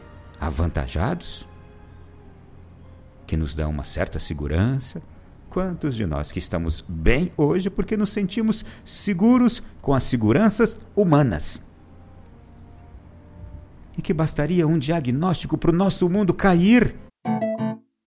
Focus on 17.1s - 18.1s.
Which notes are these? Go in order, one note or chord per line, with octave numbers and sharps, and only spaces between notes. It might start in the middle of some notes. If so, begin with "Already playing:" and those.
C3 E3 A3 F#5
E5
C3 E3 A3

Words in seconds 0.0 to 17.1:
avantajados que nos dão uma certa segurança. Quantos de nós que estamos bem hoje porque nos sentimos seguros com as seguranças humanas? E que bastaria um diagnóstico para o nosso mundo cair,